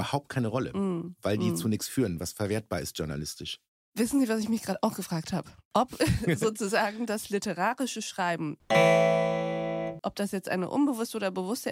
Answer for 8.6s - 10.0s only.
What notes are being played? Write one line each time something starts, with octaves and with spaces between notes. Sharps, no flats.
A2 E3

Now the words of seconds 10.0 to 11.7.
ob das jetzt eine unbewusste oder bewusste